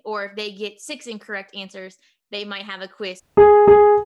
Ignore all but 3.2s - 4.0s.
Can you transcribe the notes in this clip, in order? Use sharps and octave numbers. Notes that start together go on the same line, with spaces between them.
G#4
G#4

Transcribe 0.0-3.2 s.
Or if they get six incorrect answers, they might have a quiz.